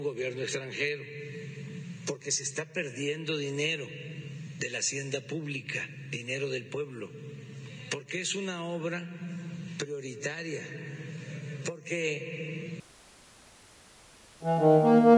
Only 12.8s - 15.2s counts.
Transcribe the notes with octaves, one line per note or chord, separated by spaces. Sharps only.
E3
D#3
A#3
A#3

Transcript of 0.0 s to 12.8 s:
gobierno extranjero porque se está perdiendo dinero de la hacienda pública, dinero del pueblo, porque es una obra prioritaria, porque